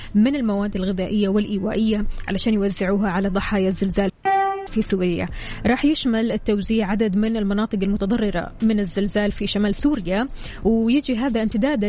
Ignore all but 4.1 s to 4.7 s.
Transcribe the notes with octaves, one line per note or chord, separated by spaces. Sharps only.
G4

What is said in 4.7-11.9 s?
في سوريا. راح يشمل التوزيع عدد من المناطق المتضررة من الزلزال في شمال سوريا ويجي هذا امتدادا